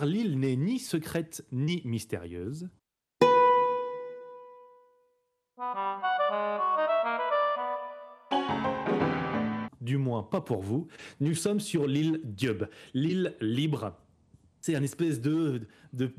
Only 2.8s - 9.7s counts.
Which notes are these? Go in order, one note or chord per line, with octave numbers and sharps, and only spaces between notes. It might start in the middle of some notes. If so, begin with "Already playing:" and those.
B4
B3
G3
F#5
D5
G#3
F#4
D#4
E5
A#3
B4
D5
B3
C4 C#4 F#4 G#5 F#7
C#2 A3 A#5
C#2 C5 G5
D#3 F3 G3 G#3 B3 C#4
B1 F2 D3 E3 G4 B4
A2 A3 B3 D4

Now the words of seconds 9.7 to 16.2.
du moins pas pour vous. Nous sommes sur l'île Diub, l'île libre. C'est un espèce de, de